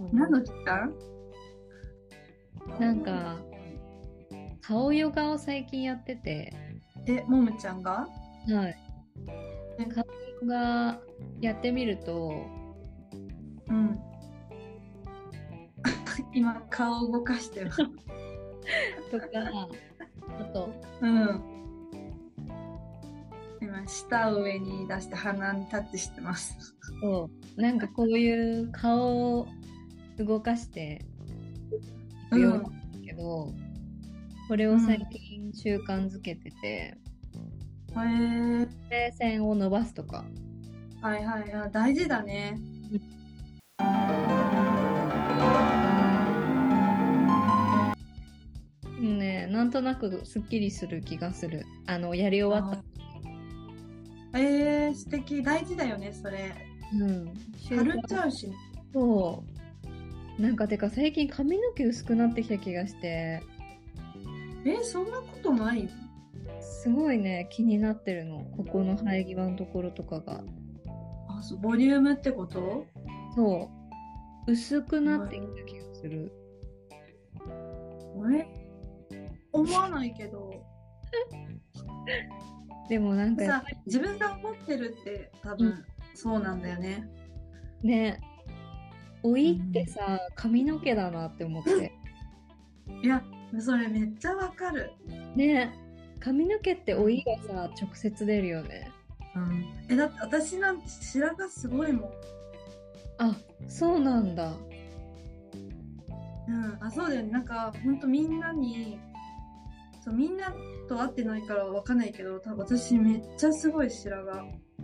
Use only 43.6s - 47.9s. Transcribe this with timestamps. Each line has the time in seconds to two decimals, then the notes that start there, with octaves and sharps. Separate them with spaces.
43.79 G3 G5
43.94 G2
44.01 D5
44.08 D#3 D#5
44.23 G2
44.29 C5
44.37 G#3 D5
44.52 G2 C5
44.67 G2
44.77 D#3 D5
44.96 D3 D5
45.10 D2
45.25 D3 B4
45.40 D2 C5
45.54 D2 D5
45.69 D2
45.83 G3
45.98 G3
46.13 G#3
46.26 D#3
46.42 F2
46.56 F2
46.70 G2 G#5
46.85 G2
46.99 D#3
47.14 G2
47.28 G#2 C6
47.43 G#2
47.48 B5
47.58 G#2
47.68 G#3 B5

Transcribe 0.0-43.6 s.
何の時間なんか、顔ヨガを最近やってて、え、ももちゃんが？はいえ。顔ヨガやってみると、うん。今、顔を動かしてる。とか、あと、うん。今、舌を上に出して鼻にタッチしてます。そう、なんかこういう顔を動かしていくようなんですけど、これを最近習慣づけてて、へえ目線を伸ばすとか。はいはいはい。大事だね。